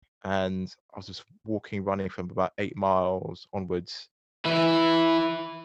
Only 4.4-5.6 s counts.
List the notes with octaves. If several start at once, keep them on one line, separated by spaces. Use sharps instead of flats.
E3 E4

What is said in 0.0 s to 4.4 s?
And I was just walking, running from about eight miles onwards,